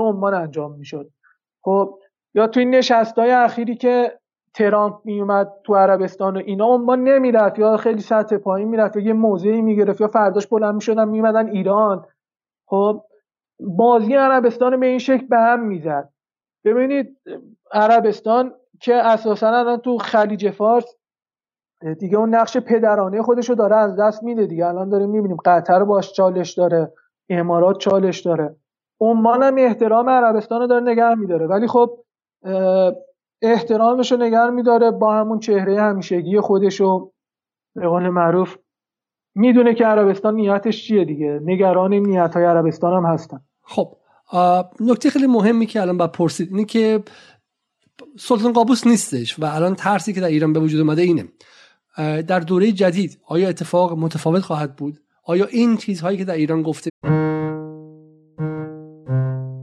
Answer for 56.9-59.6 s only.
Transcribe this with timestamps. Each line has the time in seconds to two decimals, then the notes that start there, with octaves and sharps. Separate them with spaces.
57.04 D#3
58.39 D#3
59.07 C3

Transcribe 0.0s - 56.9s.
عمان انجام می‌شد. خب یا تو این نشست های اخیری که ترامپ میومد تو عربستان و اینا عمان نمی‌رفت. یا خیلی سطح پایین می‌رفت. یا یه موضعی می‌گرفت. یا فرداش بلند می‌شدن میمدن ایران. خب بازی عربستان به این شکل به هم می‌زد. ببینید عربستان که اساسا الان تو خلیج فارس دیگه اون نقش پدرانه خودش رو داره از دست میده دیگه. الان داریم می‌بینیم قطر باش چالش داره امارات چالش داره. عمان هم احترام عربستان رو داره نگه میداره. ولی خب احترامش رو نگه میداره با همون چهره همیشگی خودش رو به قول معروف می‌دونه که عربستان نیتش چیه دیگه. نگران نیت های عربستان هم هستن. خب نکته خیلی مهمی که الان با پرسید اینه که سلطان قابوس نیستش و الان ترسی که در ایران به وجود اومده اینه. در دوره جدید آیا اتفاق متفاوت خواهد بود؟ آیا این چیزهایی که در ایران گفته